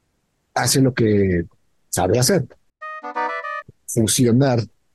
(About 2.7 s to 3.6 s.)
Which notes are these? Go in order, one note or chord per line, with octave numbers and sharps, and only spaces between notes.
D#5
B3 D4
B3 D#4 B4 D5
B4 D5 E5
D5 D#5